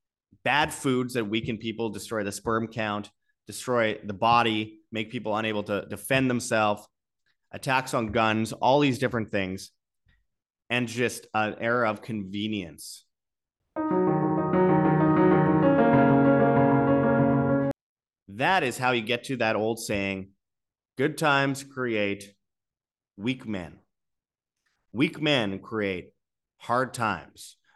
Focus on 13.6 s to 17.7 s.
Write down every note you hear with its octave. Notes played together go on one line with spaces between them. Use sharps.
D#4
F#3
D#3
D#3
D#4
F#3
D#3
D#3
D#4
F#3
D#3
D#3
C#4
A#3
C#3
C#3
C#4
A#3
C#3
C#3
C#4
A#3
C#3
C#3
C#4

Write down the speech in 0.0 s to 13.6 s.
bad foods that weaken people, destroy the sperm count, destroy the body, make people unable to defend themselves, attacks on guns, all these different things, and just an era of convenience.